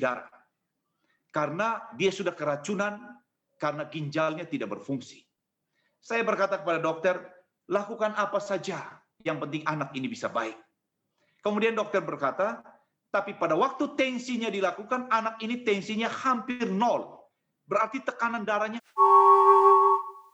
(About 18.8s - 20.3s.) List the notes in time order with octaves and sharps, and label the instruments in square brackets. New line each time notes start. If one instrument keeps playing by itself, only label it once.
[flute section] G4 A5 A#5 C#6